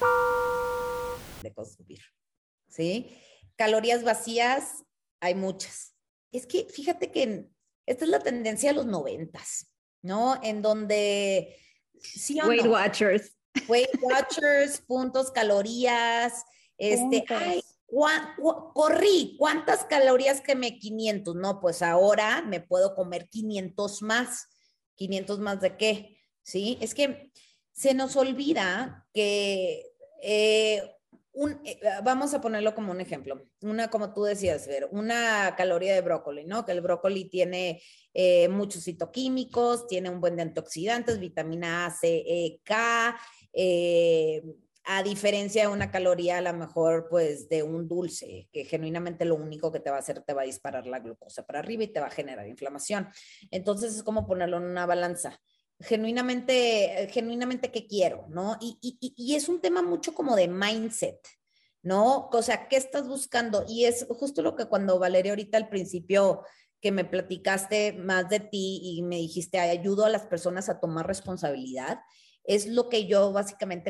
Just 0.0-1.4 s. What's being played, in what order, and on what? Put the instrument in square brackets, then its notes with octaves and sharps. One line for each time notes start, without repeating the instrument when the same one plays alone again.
[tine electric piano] B4 A#5 D6 F6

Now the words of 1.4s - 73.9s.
de consumir, ¿sí? Calorías vacías, hay muchas. Es que fíjate que esta es la tendencia de los noventas, ¿no? En donde... ¿sí Weight no? Watchers. Weight Watchers, puntos, calorías, este, ay, corrí, ¿cuántas calorías quemé? 500. No, pues ahora me puedo comer 500 más. ¿500 más de qué? Sí, es que se nos olvida que eh, un, eh, vamos a ponerlo como un ejemplo, una, como tú decías, ver, una caloría de brócoli, ¿no? Que el brócoli tiene eh, muchos citoquímicos, tiene un buen de antioxidantes, vitamina A, C, E, K, a diferencia de una caloría a lo mejor pues de un dulce, que genuinamente lo único que te va a hacer te va a disparar la glucosa para arriba y te va a generar inflamación. Entonces es como ponerlo en una balanza genuinamente, genuinamente qué quiero, ¿no? Y, y, y, es un tema mucho como de mindset, ¿no? O sea, ¿qué estás buscando? Y es justo lo que cuando Valeria ahorita al principio que me platicaste más de ti y me dijiste, ayudo a las personas a tomar responsabilidad, es lo que yo básicamente